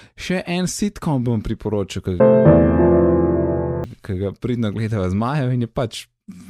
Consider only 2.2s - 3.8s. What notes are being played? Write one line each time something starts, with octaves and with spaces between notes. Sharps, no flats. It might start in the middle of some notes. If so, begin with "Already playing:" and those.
Already playing: C3 F3 A3 C5
E2 D5
F3